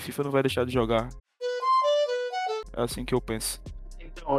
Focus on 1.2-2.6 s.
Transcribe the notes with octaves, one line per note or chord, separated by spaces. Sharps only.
B4
C6
D5
B4
F#5
A4